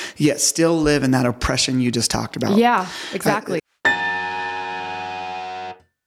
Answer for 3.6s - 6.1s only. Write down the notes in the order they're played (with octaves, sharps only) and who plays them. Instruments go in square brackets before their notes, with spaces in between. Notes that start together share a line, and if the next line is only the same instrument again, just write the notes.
[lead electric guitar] F#4 A#4 [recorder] G#5 [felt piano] A6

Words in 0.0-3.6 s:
yet still live in that oppression you just talked about. Yeah, exactly.